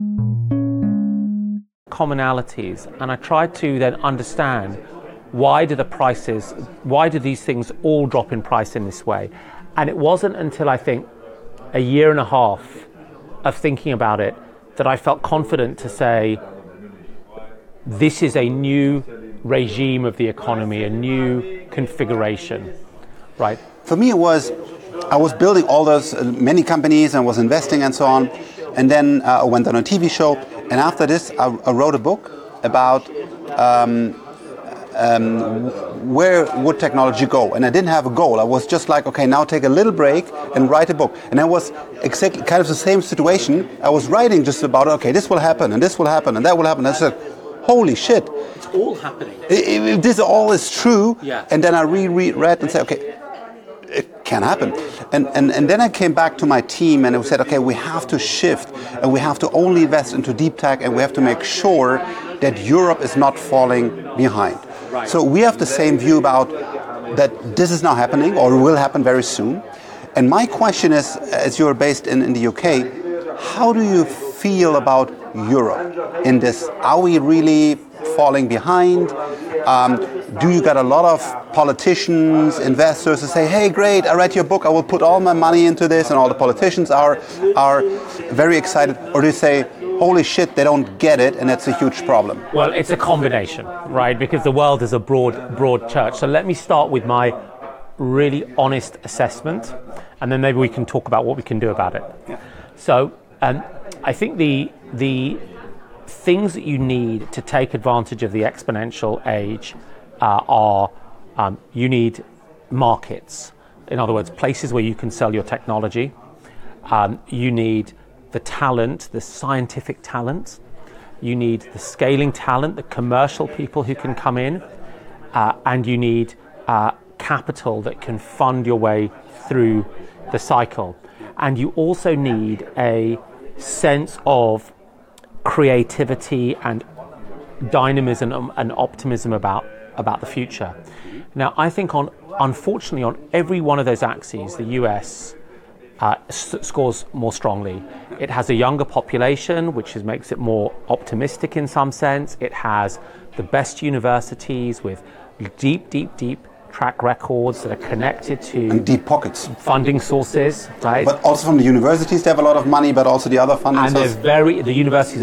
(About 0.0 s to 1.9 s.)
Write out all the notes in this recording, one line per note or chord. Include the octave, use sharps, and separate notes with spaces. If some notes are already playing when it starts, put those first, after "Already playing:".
Already playing: G#3
A#2
C#4
G#3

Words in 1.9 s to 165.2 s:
commonalities, and I tried to then understand why do the prices, why do these things all drop in price in this way? And it wasn't until I think a year and a half of thinking about it that I felt confident to say, this is a new regime of the economy, a new configuration, right? For me, it was I was building all those uh, many companies and was investing and so on, and then uh, I went on a TV show. And after this, I, I wrote a book about um, um, where would technology go? And I didn't have a goal. I was just like, okay, now take a little break and write a book. And I was exactly kind of the same situation. I was writing just about, okay, this will happen, and this will happen, and that will happen. I said, holy shit. It's all happening. If this all is true, yeah. and then I reread read and said, okay, it can happen. And, and, and then I came back to my team and I said, okay, we have to shift and we have to only invest into deep tech and we have to make sure that Europe is not falling behind. So we have the same view about that this is now happening or will happen very soon. And my question is, as you're based in, in the UK, how do you feel about Europe in this? Are we really falling behind? Um, do you get a lot of politicians, investors who say, "Hey, great! I read your book. I will put all my money into this," and all the politicians are are very excited, or do you say, "Holy shit! They don't get it, and that's a huge problem"? Well, it's a combination, right? Because the world is a broad broad church. So let me start with my really honest assessment, and then maybe we can talk about what we can do about it. Yeah. So, um, I think the the things that you need to take advantage of the exponential age uh, are um, you need markets. In other words, places where you can sell your technology. Um, you need the talent, the scientific talent. You need the scaling talent, the commercial people who can come in. Uh, and you need uh, capital that can fund your way through the cycle. And you also need a sense of creativity and dynamism and optimism about about the future. Now, I think on unfortunately on every one of those axes, the US uh, s- scores more strongly. It has a younger population, which is, makes it more optimistic in some sense. It has the best universities with deep, deep, deep track records that are connected to and deep pockets funding sources right but also from the universities they have a lot of money but also the other funding and sources. they're very the universities